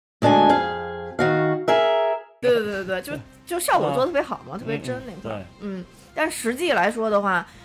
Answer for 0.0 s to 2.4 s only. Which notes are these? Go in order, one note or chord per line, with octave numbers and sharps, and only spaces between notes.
D2 G#3 D4 A4 G#5
F2 G#4 F5
D#3 F#4 F5
G#4 A#4 E5